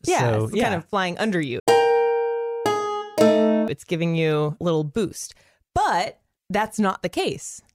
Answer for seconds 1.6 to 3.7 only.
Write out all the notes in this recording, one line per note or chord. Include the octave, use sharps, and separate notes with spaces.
A#4 G5
G#4
A3 D#4